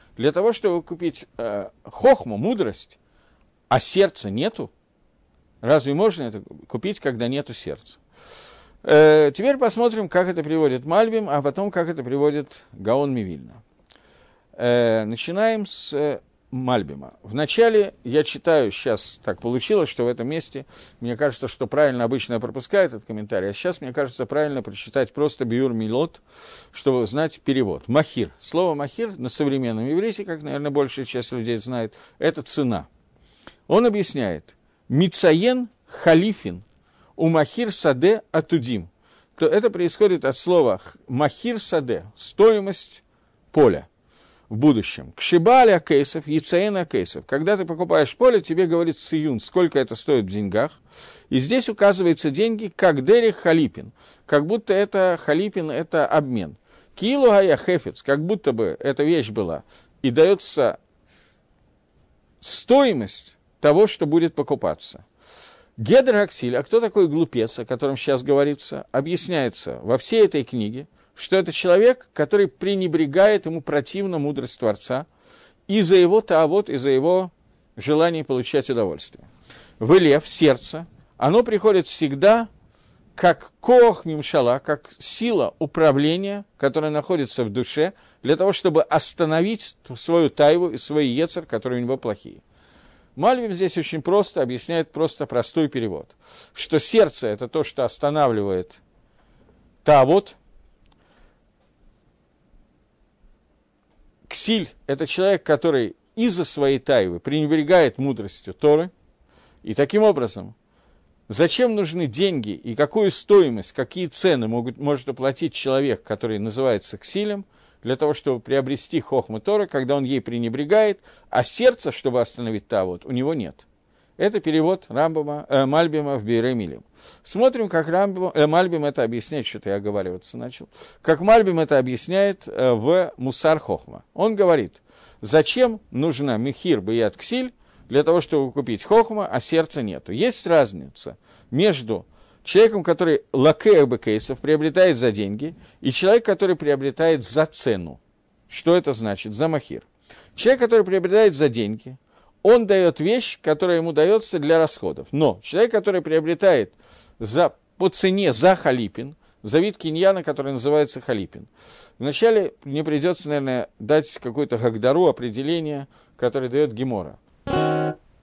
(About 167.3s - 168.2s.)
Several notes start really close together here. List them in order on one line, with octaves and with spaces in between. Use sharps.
C#4 C4 F#4 D#3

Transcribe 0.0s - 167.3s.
Для того, чтобы купить э, хохму, мудрость, а сердца нету? Разве можно это купить, когда нету сердца? Э, теперь посмотрим, как это приводит Мальбим, а потом, как это приводит Гаон Мивильна. Э, начинаем с э, Мальбима. Вначале я читаю, сейчас так получилось, что в этом месте, мне кажется, что правильно обычно я пропускаю этот комментарий, а сейчас мне кажется правильно прочитать просто Биур Милот, чтобы знать перевод. Махир. Слово махир на современном иврите, как, наверное, большая часть людей знает, это цена. Он объясняет. Мицаен халифин у махир саде атудим, то это происходит от слова махир саде, стоимость поля в будущем. Кшибаля кейсов, яцаена кейсов. Когда ты покупаешь поле, тебе говорит сиюн, сколько это стоит в деньгах. И здесь указываются деньги как дерих халипин, как будто это халипин, это обмен. Килу гая хефец, как будто бы эта вещь была. И дается стоимость того, что будет покупаться. Гедр Аксиль, а кто такой глупец, о котором сейчас говорится, объясняется во всей этой книге, что это человек, который пренебрегает ему противно мудрость Творца из-за его таавот, из-за его желания получать удовольствие. В Илев, сердце, оно приходит всегда как кох мимшала, как сила управления, которая находится в душе, для того, чтобы остановить свою тайву и свой ецер, которые у него плохие. Мальвим здесь очень просто объясняет просто простой перевод, что сердце– это то, что останавливает тавод, Ксиль– это человек, который из-за своей тайвы пренебрегает мудростью Торы, и таким образом, зачем нужны деньги и какую стоимость, какие цены могут, может оплатить человек, который называется Ксилем– для того, чтобы приобрести хохму Тора, когда он ей пренебрегает, а сердца, чтобы остановить Тавод, у него нет. Это перевод Рамбама, э, Мальбима в Бейремилем. Смотрим, как Рамбам, э, Мальбим это объясняет, что-то я оговариваться начал. Как Мальбим это объясняет э, в Мусар Хохма. Он говорит, зачем нужна Мехир Баят Ксиль, для того, чтобы купить Хохма, а сердца нету. Есть разница между человеком, который лакея кейсов приобретает за деньги, и человек, который приобретает за цену. Что это значит? За махир. Человек, который приобретает за деньги, он дает вещь, которая ему дается для расходов. Но человек, который приобретает за, по цене за халипин, за вид киньяна, который называется халипин. Вначале мне придется, наверное, дать какую-то гагдару, определение, которое дает Гемора.